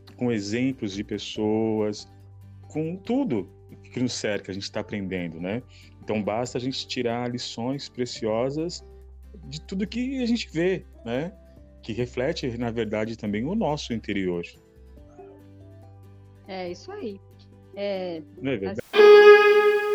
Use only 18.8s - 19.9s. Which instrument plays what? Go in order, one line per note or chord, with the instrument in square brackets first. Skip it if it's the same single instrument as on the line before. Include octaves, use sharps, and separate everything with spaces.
[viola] G#4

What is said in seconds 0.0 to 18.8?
com exemplos de pessoas, com tudo que nos cerca, a gente está aprendendo, né? Então basta a gente tirar lições preciosas de tudo que a gente vê, né? Que reflete, na verdade, também o nosso interior. É isso aí. É, Não é verdade?